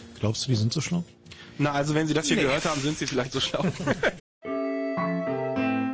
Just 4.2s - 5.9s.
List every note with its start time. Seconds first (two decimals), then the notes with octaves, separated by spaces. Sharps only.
4.45 C#4 G4 A4 E5
4.97 F3 C#4 A4 C#6 B6
5.27 C3 A4 A#4
5.56 A2 C4 B4 C5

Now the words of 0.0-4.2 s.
Glaubst du, die sind so schlau? Na, also wenn Sie das hier Nee. gehört haben, sind Sie vielleicht so schlau.